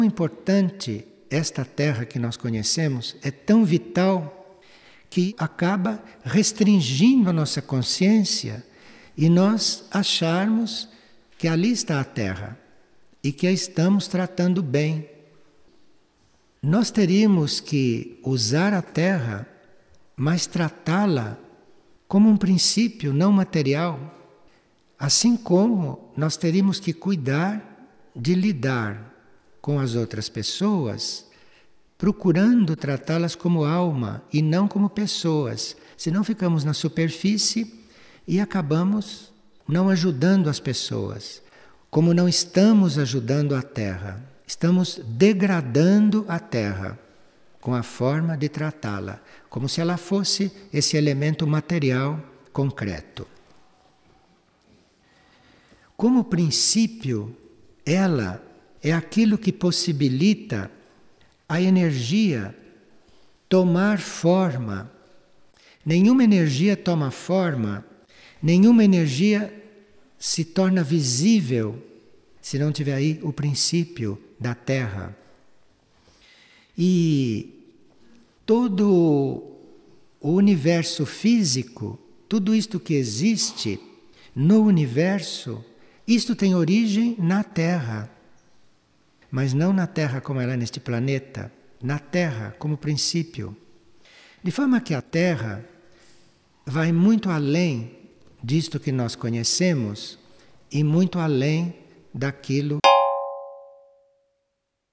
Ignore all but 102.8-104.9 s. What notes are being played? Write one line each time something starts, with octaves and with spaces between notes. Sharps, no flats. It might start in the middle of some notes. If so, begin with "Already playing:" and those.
C#5 F5 G5 G#5 A#5 C6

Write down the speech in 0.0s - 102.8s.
importante, esta terra que nós conhecemos, é tão vital que acaba restringindo a nossa consciência e nós acharmos que ali está a terra e que a estamos tratando bem. Nós teríamos que usar a terra, mas tratá-la como um princípio não material, assim como nós teríamos que cuidar de lidar com as outras pessoas, procurando tratá-las como alma e não como pessoas, senão ficamos na superfície e acabamos não ajudando as pessoas, como não estamos ajudando a Terra, estamos degradando a Terra com a forma de tratá-la, como se ela fosse esse elemento material concreto. Como princípio, ela é aquilo que possibilita a energia tomar forma. Nenhuma energia toma forma, nenhuma energia se torna visível se não tiver aí o princípio da Terra. E todo o universo físico, tudo isto que existe no universo, isto tem origem na Terra. Mas não na Terra como ela é neste planeta, na Terra como princípio. De forma que a Terra vai muito além disto que nós conhecemos e muito além daquilo